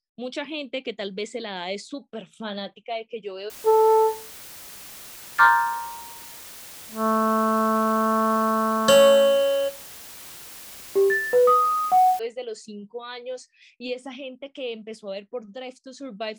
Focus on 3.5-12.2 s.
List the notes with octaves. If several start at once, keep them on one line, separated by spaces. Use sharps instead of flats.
A4
A#5 C6 D6 F6 G6 A6
A3
C#4
G4
A6
B4
D#6
F#5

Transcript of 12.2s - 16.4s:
desde los cinco años y esa gente que empezó a ver por Drive to Survive,